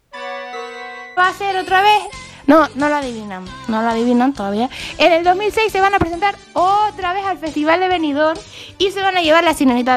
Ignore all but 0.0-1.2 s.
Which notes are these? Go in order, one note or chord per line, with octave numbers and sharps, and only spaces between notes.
B3 C#5 F#5 B5 D6 A6
A#4 C5 C#6 B6